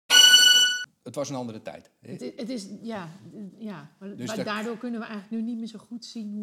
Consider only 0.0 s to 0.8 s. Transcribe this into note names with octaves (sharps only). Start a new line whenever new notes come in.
F#6